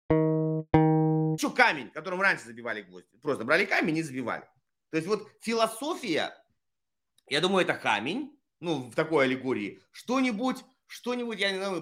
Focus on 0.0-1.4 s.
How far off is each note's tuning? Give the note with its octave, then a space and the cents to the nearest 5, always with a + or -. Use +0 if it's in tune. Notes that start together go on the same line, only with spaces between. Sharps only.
D#3 +25
D#3 +20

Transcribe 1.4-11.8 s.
еще камень, которым раньше забивали гвозди, просто брали камень и забивали. То есть вот философия, я думаю, это камень, ну, в такой аллегории, что-нибудь, что-нибудь, я не знаю,